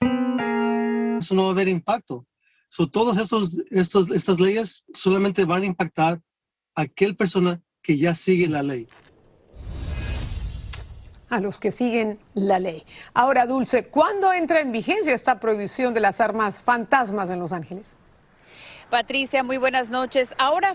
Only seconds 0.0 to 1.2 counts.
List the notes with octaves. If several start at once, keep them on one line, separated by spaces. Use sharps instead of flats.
B3 C4
A#3 G#4 A#4 F5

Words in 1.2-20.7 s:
eso no va a haber impacto. So, todas estas leyes solamente van a impactar a aquel persona que ya sigue la ley a los que siguen la ley. Ahora, Dulce, ¿cuándo entra en vigencia esta prohibición de las armas fantasmas en Los Ángeles? Patricia, muy buenas noches. Ahora